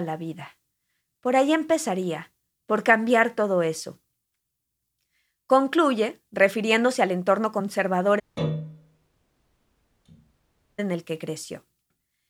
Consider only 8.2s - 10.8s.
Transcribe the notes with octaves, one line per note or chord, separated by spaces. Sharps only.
F#2 D#3 D4 B4